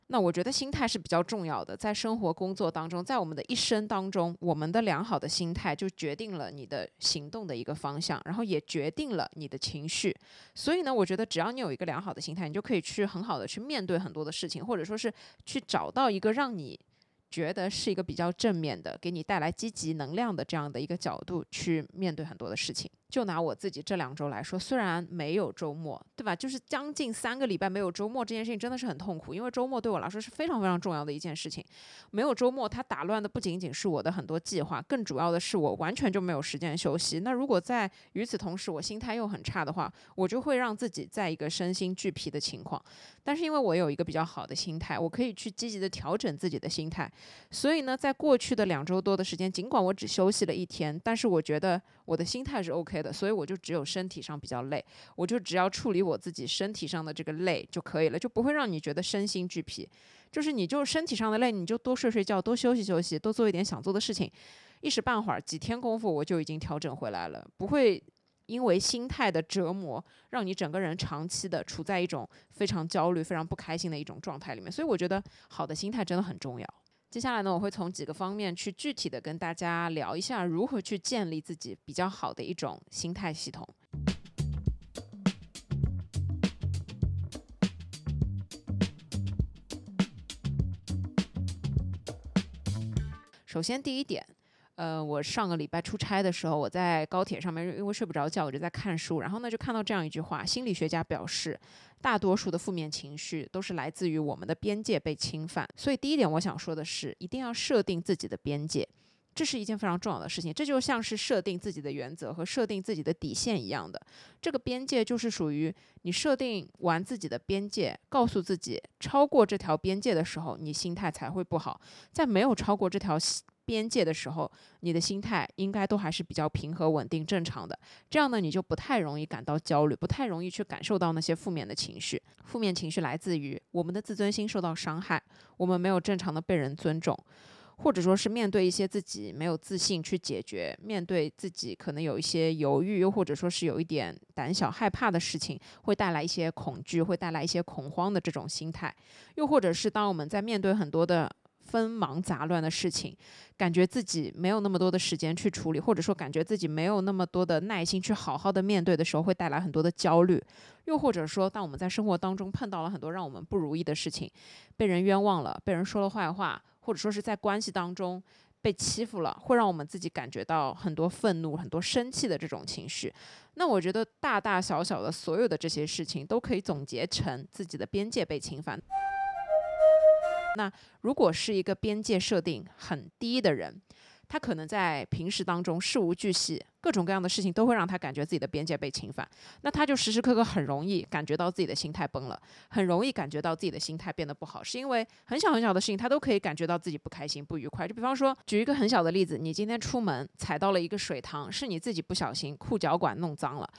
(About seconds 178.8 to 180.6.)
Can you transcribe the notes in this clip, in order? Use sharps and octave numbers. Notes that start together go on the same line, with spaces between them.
G5
F5
D#5
F5
D#5
D#5
F5